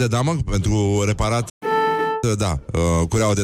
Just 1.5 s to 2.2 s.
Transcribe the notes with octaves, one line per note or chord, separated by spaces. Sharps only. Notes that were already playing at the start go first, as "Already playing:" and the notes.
A4